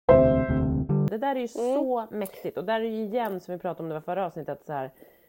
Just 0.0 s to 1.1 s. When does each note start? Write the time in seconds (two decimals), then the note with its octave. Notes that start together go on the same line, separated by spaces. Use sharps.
0.09 E1 D2 C3 C5 E5
0.48 E1 D2 C3
0.89 D3 G3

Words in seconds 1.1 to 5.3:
Det där är ju så mäktigt och där är ju igen som vi pratade om det var förra avsnittet så här,